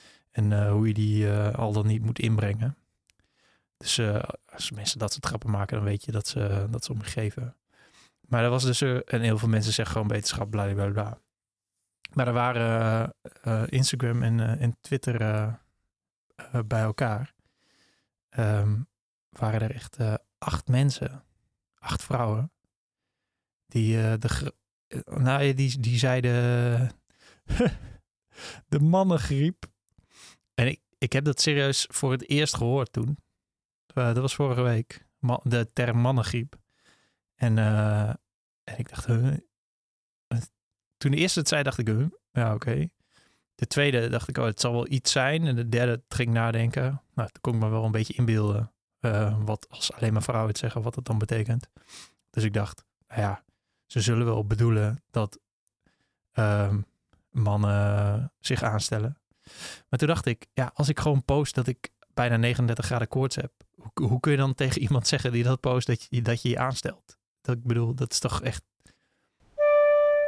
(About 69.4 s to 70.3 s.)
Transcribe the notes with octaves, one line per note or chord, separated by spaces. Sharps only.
D5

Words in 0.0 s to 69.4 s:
En uh, hoe je die uh, al dan niet moet inbrengen. Dus als mensen dat soort grappen maken, dan weet je dat ze, dat ze om je geven. Maar er was dus, en heel veel mensen zeggen gewoon wetenschap, bla bla bla. Maar er waren Instagram en, en Twitter bij elkaar. Um, waren er echt acht mensen, acht vrouwen die, uh, de, nou, die, die zeiden de mannengriep. En ik, ik heb dat serieus voor het eerst gehoord toen. Uh, dat was vorige week. de term mannengriep. En, en ik dacht, toen de eerste het zei, dacht ik, ja, oké. De tweede dacht ik, oh, het zal wel iets zijn. En de derde ging nadenken. Nou, toen kon ik me wel een beetje inbeelden. Uh, wat als alleen maar vrouwen het zeggen, wat dat dan betekent. Dus ik dacht, nou ja, ze zullen wel bedoelen dat um, mannen zich aanstellen. Maar toen dacht ik, ja, als ik gewoon post dat ik bijna 39 graden koorts heb, hoe, hoe kun je dan tegen iemand zeggen die dat post dat je dat je, je aanstelt? Dat ik bedoel, dat is toch echt